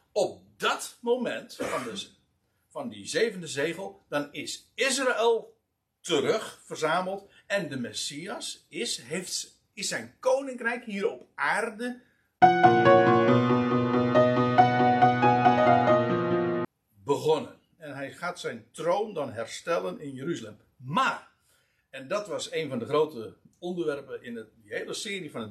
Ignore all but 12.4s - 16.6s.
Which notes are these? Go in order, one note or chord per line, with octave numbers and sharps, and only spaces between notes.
F3 F#5
A#2 F#5
A#2 C#5
A#2
B2
B2
B2
B2
B2 D#5
B2
B2 F#5
B2
B2 F#5
B2 G#5
B2 F#5
D#5
B2 F5
A#2 D#5
F3
F3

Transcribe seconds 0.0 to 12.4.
Op dat moment van, de, van die zevende zegel, dan is Israël terug verzameld. En de Messias is, heeft, is zijn koninkrijk hier op aarde